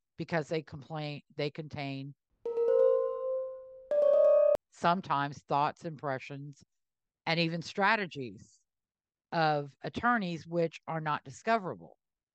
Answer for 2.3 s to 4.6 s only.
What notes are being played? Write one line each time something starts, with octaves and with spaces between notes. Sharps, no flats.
A#4
A#4
C5
C5
D5
C#5
D#5
D5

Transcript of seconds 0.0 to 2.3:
because they complain they contain